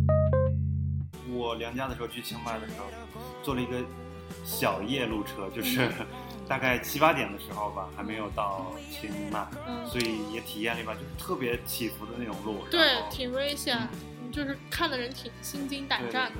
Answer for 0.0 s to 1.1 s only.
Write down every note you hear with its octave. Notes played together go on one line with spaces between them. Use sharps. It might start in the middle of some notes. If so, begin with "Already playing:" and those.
Already playing: F2 C#3 G#3
D#5
C5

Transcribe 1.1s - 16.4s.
我娘家的时候去清迈的时候，坐了一个小夜路车，就是大概七八点的时候吧，还没有到清迈，嗯，所以也体验了一把就是特别起伏的那种路。对挺危险，就是看的人挺心惊胆战的。